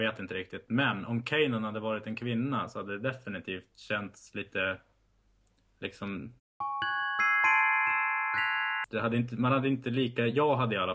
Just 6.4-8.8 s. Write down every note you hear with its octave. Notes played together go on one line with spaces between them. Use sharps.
G#5 C#6
F#6 G#6 F#7
E6 G#6 C7 D#7
A5 C6 A6 C7 D7 D#7
E6 E7
F#6 G#6 A#6 B6 F7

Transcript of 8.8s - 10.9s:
hade inte, man hade inte lika, jag hade i alla